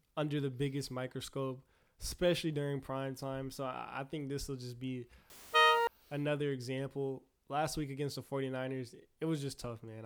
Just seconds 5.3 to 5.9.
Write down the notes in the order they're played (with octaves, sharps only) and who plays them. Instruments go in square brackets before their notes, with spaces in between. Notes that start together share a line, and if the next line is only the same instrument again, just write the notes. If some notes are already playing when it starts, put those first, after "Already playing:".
[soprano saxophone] A#4 [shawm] D#5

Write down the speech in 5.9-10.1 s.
another example. Last week against the 49ers, it was just tough, man.